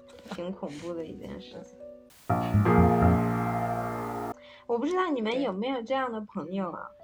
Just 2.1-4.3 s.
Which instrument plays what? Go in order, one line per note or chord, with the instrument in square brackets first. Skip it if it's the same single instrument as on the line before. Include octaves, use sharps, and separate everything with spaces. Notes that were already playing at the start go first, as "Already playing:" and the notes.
[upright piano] A#1
[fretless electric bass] G#2
[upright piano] A#2 F3 A#3 G#4
[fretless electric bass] F2
[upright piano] A#1 [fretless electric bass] F2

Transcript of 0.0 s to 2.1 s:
挺恐怖的一件事情。